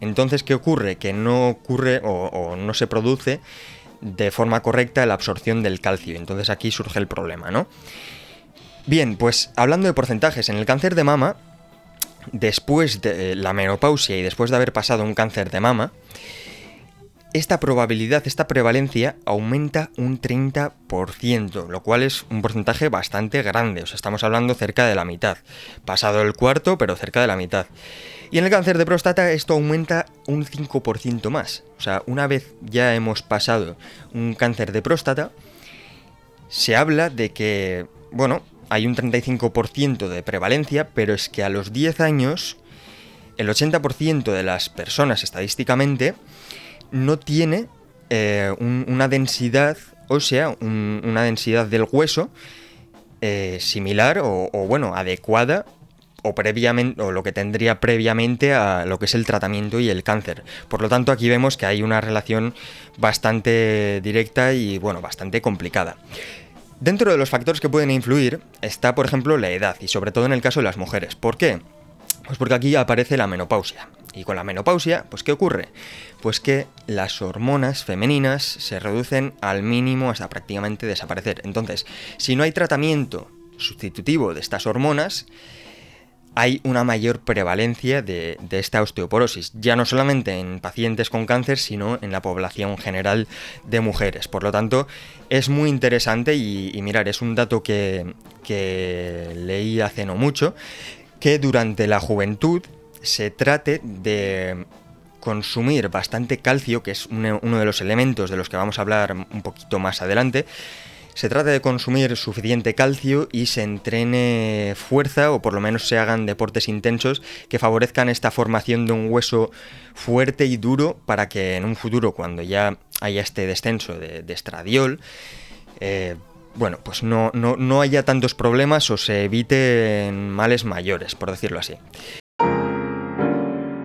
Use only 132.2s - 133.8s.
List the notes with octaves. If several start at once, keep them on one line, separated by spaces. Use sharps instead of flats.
F2 C#3 F3 G#3 C4 A#4 A#5
D3 G3 A#3 C#4 F4